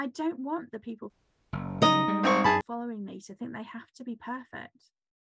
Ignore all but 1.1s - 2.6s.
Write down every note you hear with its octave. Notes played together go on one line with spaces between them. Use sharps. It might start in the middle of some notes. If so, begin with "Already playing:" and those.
F#1
C#3 F#3 G3 D#4 D#5
G3 G#3
G#1 C4 C#6
F#2 G#4 A5 B5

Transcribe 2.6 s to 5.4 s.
following me to think they have to be perfect